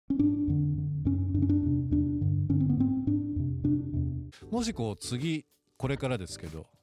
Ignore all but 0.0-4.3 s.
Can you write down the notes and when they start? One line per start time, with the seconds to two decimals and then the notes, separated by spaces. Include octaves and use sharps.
0.10 C#4
0.19 G#2 D4
0.48 F2 D3
0.78 F2 D3
1.05 F#2 C#3 C#4
1.34 F#2 D4
1.38 C#3 C#4
1.49 D4
1.63 E2 C3
1.91 E2 C3 D4
2.21 G2 D3
2.49 G2 D3 C#4
2.60 C4
2.70 B3
2.78 G#2 C4
3.07 G#2 D4
3.36 F2 C3
3.64 F2 C3 D4
3.93 E2 C3